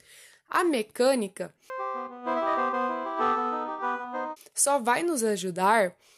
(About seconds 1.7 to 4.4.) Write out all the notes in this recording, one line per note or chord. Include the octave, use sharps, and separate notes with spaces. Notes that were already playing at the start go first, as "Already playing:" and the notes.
Already playing: C5
G4
B3
B3
E4 C5
E5
G4 D#5
B3 C5
B3 C5
E4
G4
B3 A4
B3
D#4
G4
B3 B4
B3
D#4 C5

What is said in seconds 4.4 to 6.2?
só vai nos ajudar